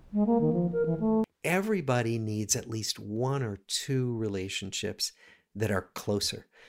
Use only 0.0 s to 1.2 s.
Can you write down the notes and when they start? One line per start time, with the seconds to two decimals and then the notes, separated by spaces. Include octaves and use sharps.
0.13 G#3
0.27 A#3
0.41 D#3
0.53 F3
0.73 A#4
0.86 E3
1.00 A3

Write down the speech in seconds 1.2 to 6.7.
everybody needs at least one or two relationships that are closer.